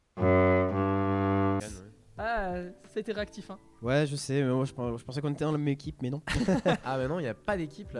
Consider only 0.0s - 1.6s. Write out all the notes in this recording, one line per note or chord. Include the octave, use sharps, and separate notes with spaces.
F#2
G2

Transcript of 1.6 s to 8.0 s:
Cannes, ouais. Ah, c'était réactif. Hein. Ouais, je sais, mais moi je, pens- je pensais qu'on était dans la même équipe, mais non. Ah, mais non, il n'y a pas d'équipe là.